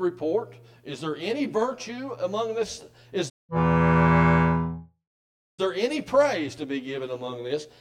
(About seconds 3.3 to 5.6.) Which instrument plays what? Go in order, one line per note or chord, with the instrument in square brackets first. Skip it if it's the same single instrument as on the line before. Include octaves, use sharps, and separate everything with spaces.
[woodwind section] E2 A#2 E3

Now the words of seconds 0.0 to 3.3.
report? Is there any virtue among this? Is